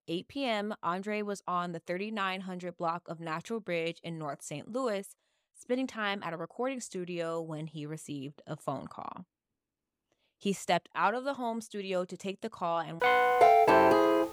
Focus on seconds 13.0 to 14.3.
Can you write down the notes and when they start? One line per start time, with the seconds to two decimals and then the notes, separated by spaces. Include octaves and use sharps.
13.02 B4 F#5 C6
13.41 A4 F5 G5
13.68 F#2 E4 G4 A4 C5
13.91 G#4